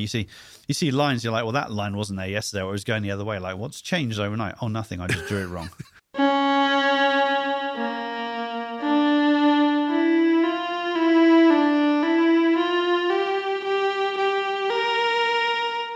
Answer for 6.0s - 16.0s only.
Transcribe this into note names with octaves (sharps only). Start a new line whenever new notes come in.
C#4
A#3
D4
E4
F4
E4
D4
E4
F4
G4
G4
G4
A#4